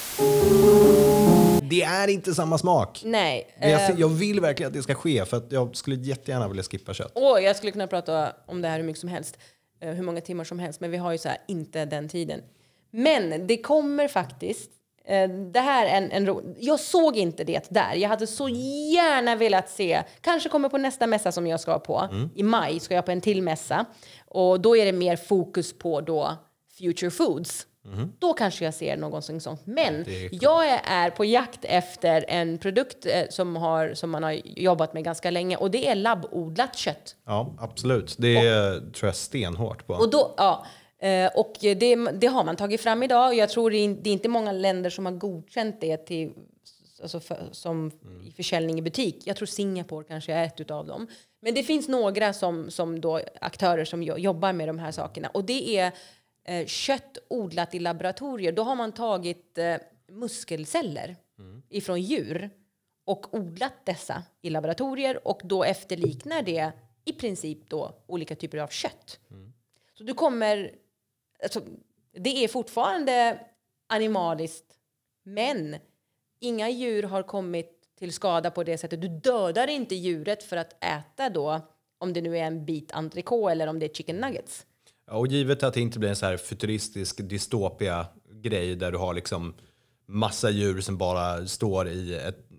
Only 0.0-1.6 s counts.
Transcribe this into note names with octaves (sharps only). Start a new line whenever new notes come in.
D3 G#4
D2 G4
G#3 G#4
G4
D3 G#4
G#3
F3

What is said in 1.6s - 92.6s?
Det, det är inte samma smak. Nej. Jag, eh, jag vill verkligen att det ska ske för att jag skulle jättegärna vilja skippa kött. Åh, jag skulle kunna prata om det här hur mycket som helst. eh, Hur många timmar som helst. Men vi har ju så här, inte den tiden. Men det kommer faktiskt. eh, Det här är en, en ro- Jag såg inte det där. Jag hade så gärna velat se. Kanske kommer på nästa mässa som jag ska på. I maj ska jag på en till mässa. Och då är det mer fokus på då future foods. Då kanske jag ser någonting sånt. Men är jag är- på jakt efter en produkt eh, som, har, som man har jobbat med ganska länge. Och det är labbodlat kött. Ja, absolut. Det är, tror jag stenhårt på. Och, då, ja, eh, och det, det har man tagit fram idag och jag tror det är, inte många länder som har godkänt det till, alltså för, som i försäljning i butik. Jag tror Singapore kanske är ett utav dem. Men det finns några som, som då, aktörer som jo- jobbar med de här sakerna och det är kött odlat i laboratorier. Då har man tagit eh, muskelceller ifrån djur och odlat dessa i laboratorier och då efterliknar det i princip då olika typer av kött. Så du kommer... Alltså, det är fortfarande animaliskt, men inga djur har kommit till skada på det sättet. Du dödar inte djuret för att äta då, om det nu är en bit entrecote eller om det är chicken nuggets. Ja, och givet att det inte blir en så här futuristisk dystopia-grej där du har liksom massa djur som bara står i ett,